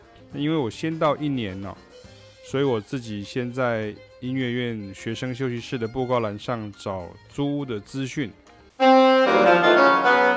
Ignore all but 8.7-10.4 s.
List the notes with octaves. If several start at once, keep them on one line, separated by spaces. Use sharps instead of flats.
C4
E2 D#3 F#3 G3 A#3
F3
D#3 E3 A3 D#4 F4
C#3 F#3 C#4
C#3 F#3 B3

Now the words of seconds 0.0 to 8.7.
因为我先到一年呢，所以我自己先在音乐院学生休息室的布告栏上找租屋的资讯。